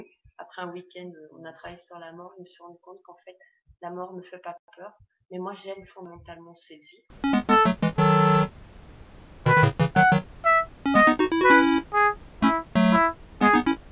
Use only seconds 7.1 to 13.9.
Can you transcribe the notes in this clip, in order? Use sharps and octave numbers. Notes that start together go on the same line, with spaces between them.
C#4
G#3 B3
G#3 B3 A4
F#3 A3
E3 G#3
D#3 F#3 A4
B2 D#3 B4
D#3
A2 C#3
C#3 E3
D#3 F#3 F#5
D#3 F#3
E5
C#4
G#3 B3 D#5
B3 D#4
D#4 F#4
E4
F#4 B4
C#4 E4
G#4
A3 C#4 E4
F#3 A3
E4
G#3 B3 G#4
B3 D#4
C#4 E4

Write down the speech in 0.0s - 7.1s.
Après un week-end, on a travaillé sur la mort. Je me suis rendu compte qu'en fait, la mort me fait pas peur. Mais moi, j'aime fondamentalement cette vie.